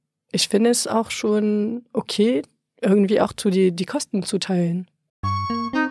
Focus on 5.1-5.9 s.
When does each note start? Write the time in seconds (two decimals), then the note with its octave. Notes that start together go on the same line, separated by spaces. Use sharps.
5.23 G2 C#6
5.50 A#3
5.73 C4 D#4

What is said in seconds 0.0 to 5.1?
ich finde es auch schon okay, irgendwie auch zu die, die Kosten zu teilen.